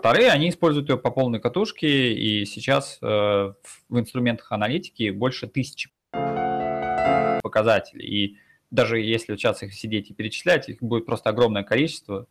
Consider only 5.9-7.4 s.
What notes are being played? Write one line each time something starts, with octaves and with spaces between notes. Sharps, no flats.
C#3 F3 A3 F5
F#5
E5
F#5
E5
C#3 F3 A3 F5